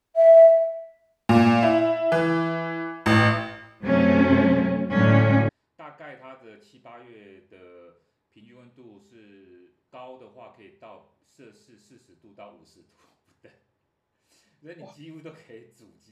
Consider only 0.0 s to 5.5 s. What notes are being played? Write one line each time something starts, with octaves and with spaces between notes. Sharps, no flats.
E5
A#2
E4
E3
A1
F#2 C3 F#3 A3 C#4
A2 D3 F#3 C#4